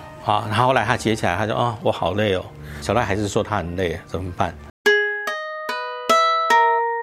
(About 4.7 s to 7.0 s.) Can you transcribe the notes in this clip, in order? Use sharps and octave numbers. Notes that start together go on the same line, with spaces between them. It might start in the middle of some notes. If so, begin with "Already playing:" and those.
G#4
D#5
B4
E5
A#4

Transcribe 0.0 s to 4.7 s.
啊，然后后来他接起来，他说：“哦，我好累哦。”小赖还是说他很累，怎么办？